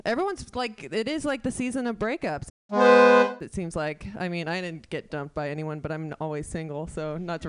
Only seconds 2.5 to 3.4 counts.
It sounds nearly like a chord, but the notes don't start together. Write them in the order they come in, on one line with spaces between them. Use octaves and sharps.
G#3 B3 C5 B4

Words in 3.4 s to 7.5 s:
It seems like. I mean, I didn't get dumped by anyone, but I'm always single, so not to